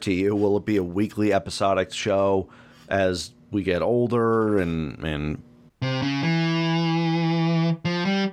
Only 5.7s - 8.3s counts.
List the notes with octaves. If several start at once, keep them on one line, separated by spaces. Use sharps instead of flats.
C3
C#3
E3
F3
G3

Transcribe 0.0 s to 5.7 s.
SRTU. Will it be a weekly episodic show as we get older and and